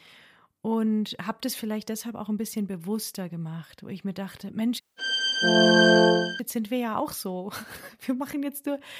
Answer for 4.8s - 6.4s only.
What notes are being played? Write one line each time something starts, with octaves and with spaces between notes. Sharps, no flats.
G6
F3 A3